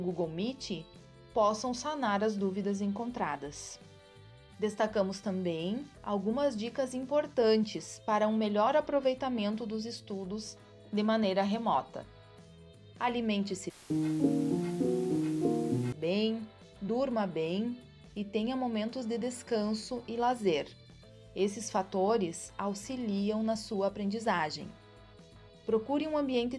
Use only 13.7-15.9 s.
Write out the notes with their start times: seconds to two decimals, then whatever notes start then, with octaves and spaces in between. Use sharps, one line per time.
13.90 D#3
14.20 A#3 C#4
14.51 F3
14.80 B3 F#4
15.11 D#3
15.41 A#3 F4
15.72 B2